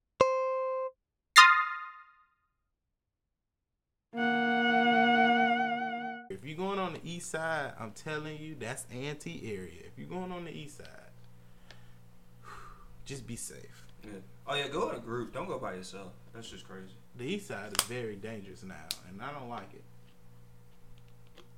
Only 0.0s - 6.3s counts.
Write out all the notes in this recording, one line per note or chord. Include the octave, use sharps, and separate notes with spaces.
C5
C6 D#6 F6 A6 A#6 C7
A#3 F#5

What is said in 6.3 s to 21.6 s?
If you're going on the east side, I'm telling you, that's anti area. If you're going on the east side, just be safe. Yeah. Oh yeah, go in a group. Don't go by yourself. That's just crazy. The east side is very dangerous now, and I don't like it.